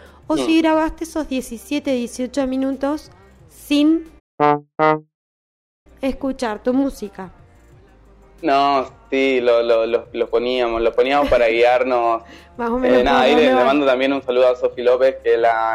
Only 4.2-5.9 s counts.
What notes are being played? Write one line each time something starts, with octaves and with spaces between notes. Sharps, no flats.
D3
D#3